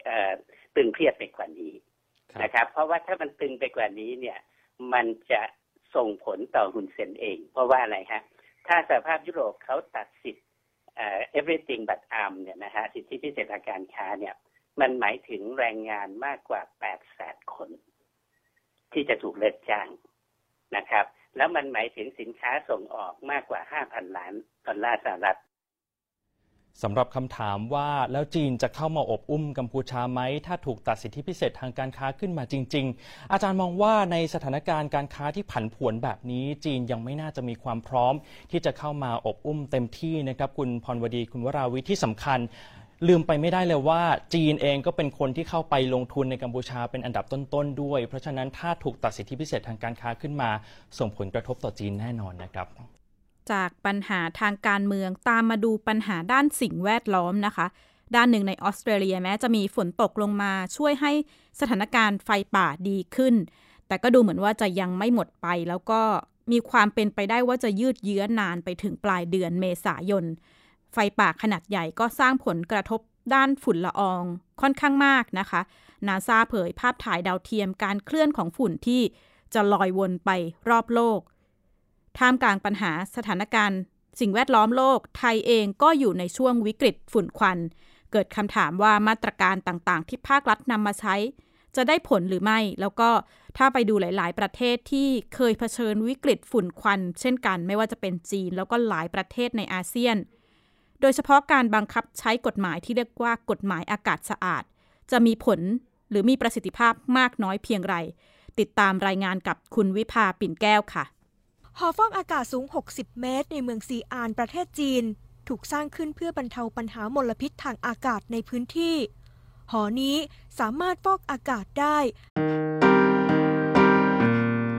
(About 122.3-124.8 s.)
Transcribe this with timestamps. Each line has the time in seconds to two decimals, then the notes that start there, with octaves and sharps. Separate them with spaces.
122.36 D#3
122.82 G3 C4 G4 A#4
123.29 D#3
123.75 G3 C4 G4 A#4
124.20 A#2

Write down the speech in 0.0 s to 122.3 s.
ตึงเครียดไปกว่านี้นะครับ เพราะว่าถ้ามันตึงไปกว่านี้เนี่ยมันจะส่งผลต่อฮุนเซนเอง เพราะว่าอะไรฮะถ้าสหภาพยุโรปเขาตัดสิทธิ์ everything but arm เนี่ยนะฮะสิทธิพิเศษทางการค้าเนี่ย มันหมายถึงแรงงานมากกว่าแปดแสนคนที่จะถูกเลิกจ้างนะครับ แล้วมันหมายถึงสินค้าส่งออกมากกว่าห้าพันล้านดอลลาร์สหรัฐสำหรับคำถามว่าแล้วจีนจะเข้ามาอบอุ้มกัมพูชาไหม ถ้าถูกตัดสิทธิพิเศษทางการค้าขึ้นมาจริง ๆ อาจารย์มองว่าในสถานการณ์การค้าที่ผันผวนแบบนี้ จีนยังไม่น่าจะมีความพร้อมที่จะเข้ามาอบอุ้มเต็มที่นะครับคุณพรวดีคุณวราวิทที่สำคัญลืมไปไม่ได้เลยว่าจีนเองก็เป็นคนที่เข้าไปลงทุนในกัมพูชาเป็นอันดับต้นๆด้วย เพราะฉะนั้นถ้าถูกตัดสิทธิพิเศษทางการค้าขึ้นมาส่งผลกระทบต่อจีนแน่นอนนะครับจากปัญหาทางการเมืองตามมาดูปัญหาด้านสิ่งแวดล้อมนะคะด้านหนึ่งในออสเตรเลียแม้จะมีฝนตกลงมาช่วยให้สถานการณ์ไฟป่าดีขึ้นแต่ก็ดูเหมือนว่าจะยังไม่หมดไป แล้วก็มีความเป็นไปได้ว่าจะยืดเยื้อนานไปถึงปลายเดือนเมษายนไฟป่าขนาดใหญ่ก็สร้างผลกระทบด้านฝุ่นละอองค่อนข้างมากนะคะนาซาเผยภาพถ่ายดาวเทียมการเคลื่อนของฝุ่นที่จะลอยวนไปรอบโลกท่ามกลางปัญหาสถานการณ์สิ่งแวดล้อมโลก ไทยเองก็อยู่ในช่วงวิกฤตฝุ่นควันเกิดคำถามว่ามาตรการต่างๆ ที่ภาครัฐนำมาใช้จะได้ผลหรือไม่ แล้วก็ถ้าไปดูหลาย ๆ ประเทศที่เคยเผชิญวิกฤตฝุ่นควัน เช่นกันไม่ว่าจะเป็นจีนแล้วก็หลายประเทศในอาเซียนโดยเฉพาะการบังคับใช้กฎหมายที่เรียกว่ากฎหมายอากาศสะอาดจะมีผลหรือมีประสิทธิภาพมากน้อยเพียงไรติดตามรายงานกับคุณวิภาปิ่นแก้วค่ะ หอฟอกอากาศสูง 60 เมตร ในเมืองซีอานประเทศจีน ถูกสร้างขึ้นเพื่อบรรเทาปัญหามลพิษทางอากาศในพื้นที่หอนี้สามารถฟอกอากาศได้